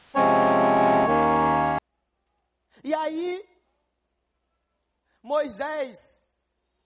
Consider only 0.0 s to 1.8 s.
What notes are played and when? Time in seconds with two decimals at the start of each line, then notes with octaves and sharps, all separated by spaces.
0.15 C3 F3 G#3 C4 C#4 C#5
1.06 D#2 D#3 A#3 C#4